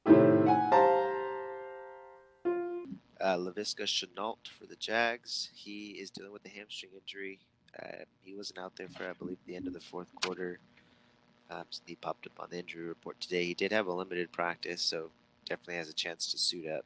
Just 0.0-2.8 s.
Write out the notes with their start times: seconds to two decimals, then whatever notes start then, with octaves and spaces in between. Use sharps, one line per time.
0.06 A2 C3 D#3 A3 E4 G4
0.46 F#5 G#5
0.72 G4 C5 F5 A5 A#5
2.45 F4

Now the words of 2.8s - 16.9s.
Uh, Laviska Shenault for the Jags. He is dealing with a hamstring injury. Uh, he wasn't out there for, I believe, the end of the fourth quarter. Um, so he popped up on the injury report today. He did have a limited practice, so definitely has a chance to suit up.